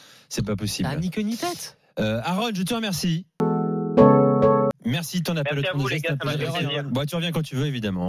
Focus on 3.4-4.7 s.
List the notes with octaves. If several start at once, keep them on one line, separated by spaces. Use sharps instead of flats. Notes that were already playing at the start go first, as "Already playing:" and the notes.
Already playing: E3 G#3 B3 F#4 A4
C#3 G#3 B3 A4 C#5
A4 C#5